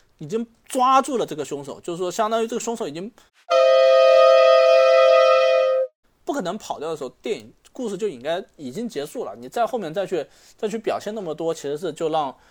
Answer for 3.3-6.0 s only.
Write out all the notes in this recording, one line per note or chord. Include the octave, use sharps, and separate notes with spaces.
C5 D#5 E5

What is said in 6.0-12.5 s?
不可能跑掉的时候，电影故事就应该已经结束了。你在后面再去再去表现那么多，其实是就让